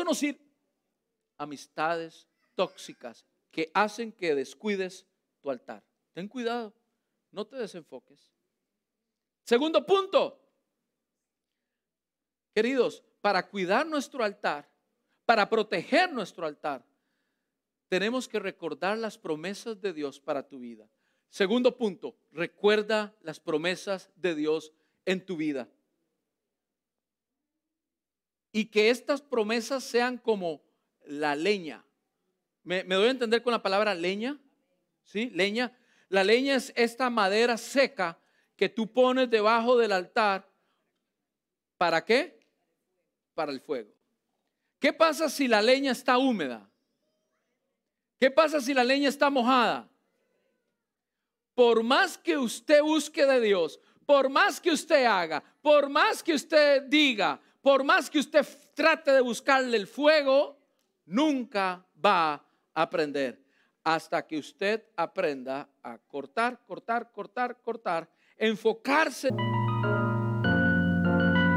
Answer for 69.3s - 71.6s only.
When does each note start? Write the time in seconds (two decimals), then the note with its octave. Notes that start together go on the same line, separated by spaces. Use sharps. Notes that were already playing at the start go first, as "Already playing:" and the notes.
Already playing: A#2 G#3
69.38 B5
69.54 A#5
69.68 D#6
69.83 A#2 G#3 F6
70.44 F#2 F3 A#3 F#6
71.04 F#2 F3 A#3 F6
71.20 F#6
71.35 B5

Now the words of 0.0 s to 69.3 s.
no sirve. Amistades tóxicas que hacen que descuides tu altar. Ten cuidado. No te desenfoques. Segundo punto. Queridos, para cuidar nuestro altar, para proteger nuestro altar, tenemos que recordar las promesas de Dios para tu vida. Segundo punto, recuerda las promesas de Dios en tu vida. Y que estas promesas sean como la leña. ¿Me, doy a entender con la palabra leña? ¿Sí? Leña. La leña es esta madera seca que tú pones debajo del altar. ¿Para qué? Para el fuego. ¿Qué pasa si la leña está húmeda? ¿Qué pasa si la leña está mojada? Por más que usted busque de Dios, por más que usted haga, por más que usted diga, por más que usted trate de buscarle el fuego, nunca va a aprender hasta que usted aprenda a cortar, cortar, cortar, cortar, enfocarse